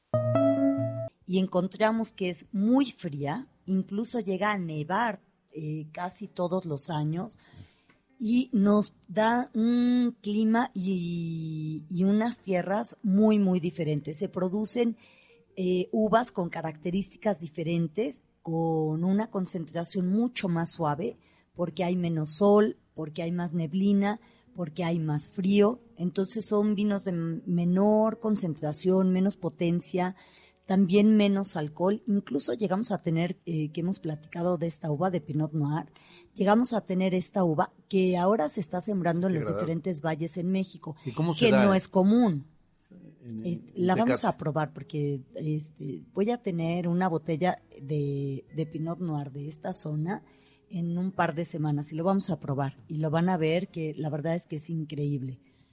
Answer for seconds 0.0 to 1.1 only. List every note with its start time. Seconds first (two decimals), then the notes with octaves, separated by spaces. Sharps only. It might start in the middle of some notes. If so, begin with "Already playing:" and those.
0.14 A#2 D#5
0.35 C#4 E5
0.57 C#4
0.78 A#2